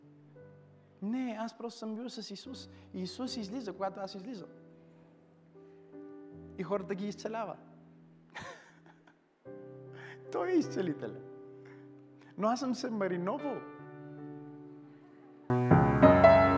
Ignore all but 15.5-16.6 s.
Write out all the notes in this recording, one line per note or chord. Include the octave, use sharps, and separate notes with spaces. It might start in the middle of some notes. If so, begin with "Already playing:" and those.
Already playing: B2
C#2
F#2 D#5
E5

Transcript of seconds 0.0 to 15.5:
Не, аз просто съм бил с Исус. И Исус излиза, когато аз излизам. И хората ги изцелява. Той е изцелителя. Но аз съм се мариновал.